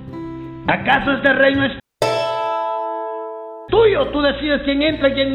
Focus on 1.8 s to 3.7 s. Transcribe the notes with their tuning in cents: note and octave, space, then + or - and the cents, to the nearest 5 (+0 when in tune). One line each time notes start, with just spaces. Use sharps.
E4 +10 A4 +0